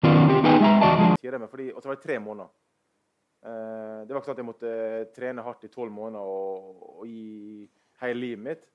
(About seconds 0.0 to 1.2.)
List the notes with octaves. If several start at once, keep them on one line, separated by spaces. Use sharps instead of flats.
D#3 F#3 B3 C#4 F4 D5
C4 G4
B3 D#4 G#4 B4 G5 G#5
G#3 E5 A#5
E2 B3 F#4 D5 D#5 A5
F3 G#3 D4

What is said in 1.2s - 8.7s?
tirra meg. Og så var det tre måneder. Eh, det var ikke sånn at jeg måtte trene hardt i tolv måneder og, og gi hele livet mitt.